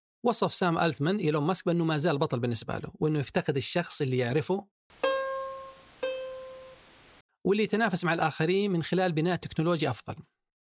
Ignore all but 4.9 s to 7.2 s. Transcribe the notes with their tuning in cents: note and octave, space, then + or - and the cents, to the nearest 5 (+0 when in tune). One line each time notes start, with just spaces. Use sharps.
C5 +40
C5 -5